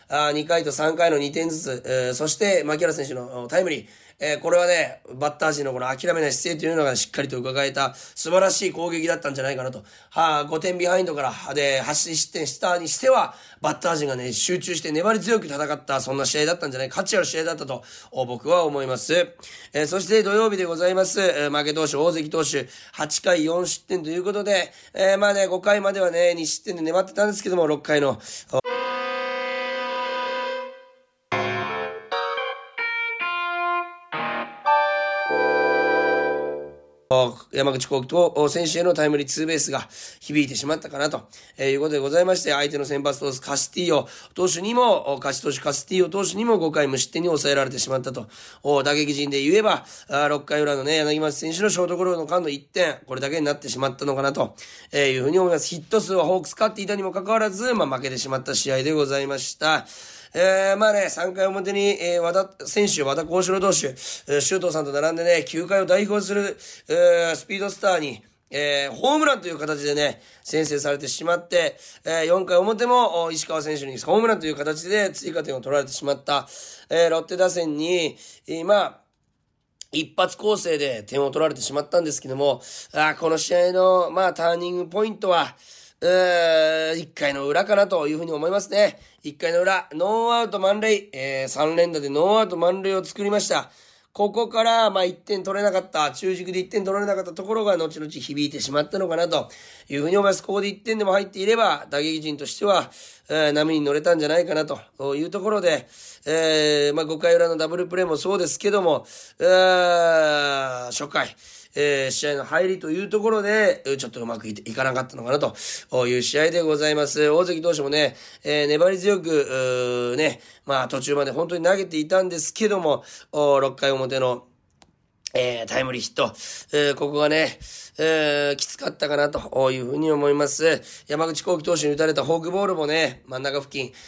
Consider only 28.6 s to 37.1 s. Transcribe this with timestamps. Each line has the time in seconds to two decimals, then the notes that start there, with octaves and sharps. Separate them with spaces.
28.67 B3 B4 C5
31.32 C#2 A2 F#4 C5 F5
31.69 A4
32.12 A#4 C#5 F#5 D#6 E6 G6
32.37 C5 G5 C6
32.79 A#4
33.21 F4
34.14 A#2 D#3
34.66 D5 G5 A5 D6
35.30 D2 E4 B4